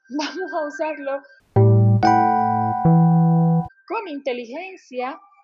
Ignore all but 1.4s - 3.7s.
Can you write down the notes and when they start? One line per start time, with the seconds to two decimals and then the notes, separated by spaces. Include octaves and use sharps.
1.56 A2 G3
2.03 A2 F#5 G5 B5
2.85 E3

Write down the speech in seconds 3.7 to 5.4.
con inteligencia